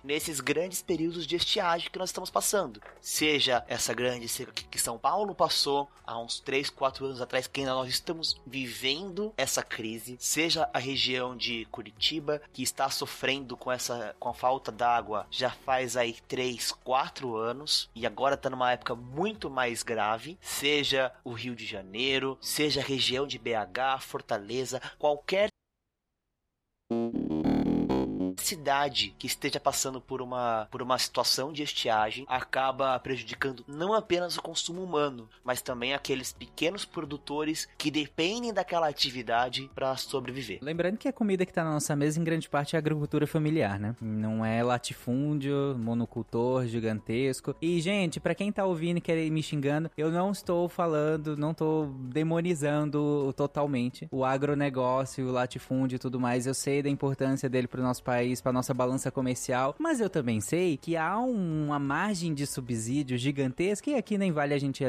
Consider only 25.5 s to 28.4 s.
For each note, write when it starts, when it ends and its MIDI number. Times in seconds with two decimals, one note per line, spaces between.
26.90 27.06 46
27.13 27.28 26
27.29 27.41 39
27.43 27.61 27
27.65 27.84 28
27.89 28.03 36
28.06 28.14 32
28.19 28.29 42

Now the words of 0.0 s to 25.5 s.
nesses grandes períodos de estiagem que nós estamos passando. Seja essa grande seca que São Paulo passou há uns 3, 4 anos atrás, que ainda nós estamos vivendo essa crise, seja a região de Curitiba, que está sofrendo com essa com a falta d'água já faz aí 3, 4 anos e agora está numa época muito mais grave, seja o Rio de Janeiro, seja região de BH, Fortaleza, qualquer